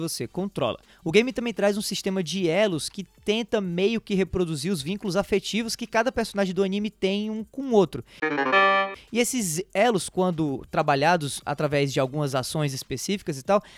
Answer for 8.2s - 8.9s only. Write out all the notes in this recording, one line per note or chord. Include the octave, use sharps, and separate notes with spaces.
D#3
D3
C#3
C3
G3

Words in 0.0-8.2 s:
você controla. O game também traz um sistema de elos que tenta meio que reproduzir os vínculos afetivos que cada personagem do anime tem um com o outro.